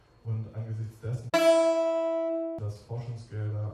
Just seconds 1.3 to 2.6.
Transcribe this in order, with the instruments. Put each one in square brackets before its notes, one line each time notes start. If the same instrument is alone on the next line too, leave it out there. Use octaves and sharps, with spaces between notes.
[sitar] E4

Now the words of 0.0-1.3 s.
Und angesichts dessen,